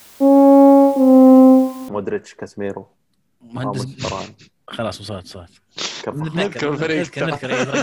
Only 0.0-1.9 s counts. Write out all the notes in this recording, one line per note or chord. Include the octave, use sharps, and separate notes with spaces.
C#4
C4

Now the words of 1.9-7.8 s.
مودريتش كاسميرو مهندس خلاص وصلت وصلت. كفو. نذكر الفريق. نذكر نذكر إيه،